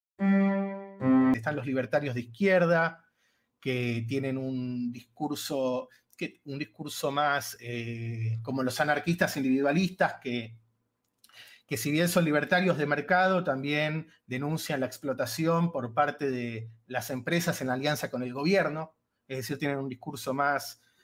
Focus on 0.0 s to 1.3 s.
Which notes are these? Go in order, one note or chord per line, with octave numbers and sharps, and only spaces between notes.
G3
C3